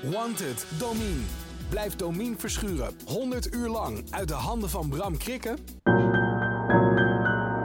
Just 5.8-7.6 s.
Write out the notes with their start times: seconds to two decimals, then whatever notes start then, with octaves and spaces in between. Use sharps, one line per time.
5.86 C2 A#2 F#3 G6
6.14 G6
6.42 G6
6.69 C2 A#2 F#3 G#6
6.97 G6
7.25 F#6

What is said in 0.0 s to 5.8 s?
Wanted, Domine. Blijf Domine verschuren 100 uur lang uit de handen van Bram Krikken?